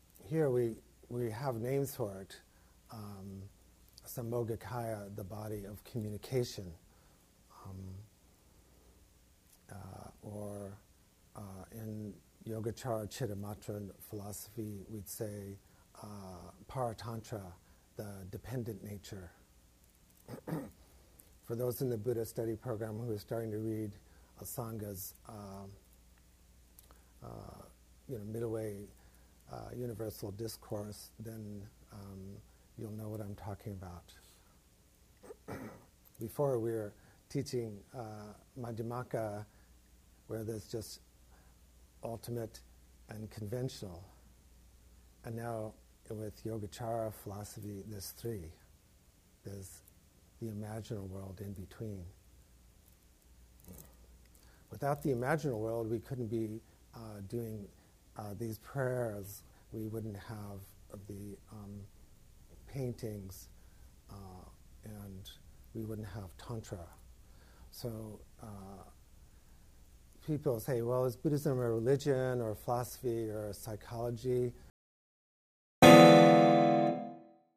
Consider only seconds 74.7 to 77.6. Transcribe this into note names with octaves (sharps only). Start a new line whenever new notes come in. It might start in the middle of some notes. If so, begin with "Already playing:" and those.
D3 E3 F3 G#3 B3 E4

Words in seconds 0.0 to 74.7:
here we, we have names for it. Um, Sambhogakaya, the body of communication. Um, uh, or uh, in Yogacara Chittamatra philosophy, we'd say uh, Paratantra, the dependent nature. For those in the Buddha study program who are starting to read Asanga's um, uh, you know, middle way uh, universal discourse, then um, you'll know what I'm talking about. Before we were teaching uh, Madhyamaka, where there's just ultimate and conventional. And now with Yogacara philosophy, there's three. There's the imaginal world in between. Without the imaginal world, we couldn't be uh, doing uh, these prayers. We wouldn't have the um, paintings, uh, and we wouldn't have Tantra. So uh, people say, well, is Buddhism a religion or a philosophy or a psychology